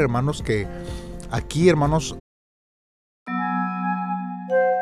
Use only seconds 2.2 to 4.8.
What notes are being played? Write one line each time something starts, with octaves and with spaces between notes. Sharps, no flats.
F#3 B3 E6
G#5
C5 F#5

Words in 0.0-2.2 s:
hermanos, que aquí, hermanos,